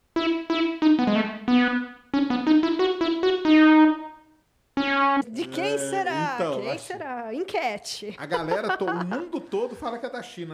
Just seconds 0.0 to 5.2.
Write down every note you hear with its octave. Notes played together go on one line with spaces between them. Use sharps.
E4
E4
D#4
B3
G#3
A3
B3
C#4
B3
D#4
E4
F#4
E4
F#4
D#4
C#4